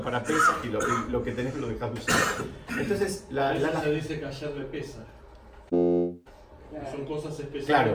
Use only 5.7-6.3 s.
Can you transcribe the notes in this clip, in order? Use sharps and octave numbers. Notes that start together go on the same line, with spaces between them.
F2